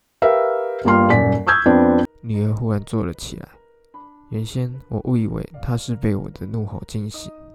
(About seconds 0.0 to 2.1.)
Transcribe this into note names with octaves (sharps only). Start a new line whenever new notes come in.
G4 A#4 B4 E5 F5
G1 G3 A#3 F4 C6 F6
D#1 F#2 D5 B6
C#6 D#6 E6 G6 G#6
F2 F3 B3 C4 D4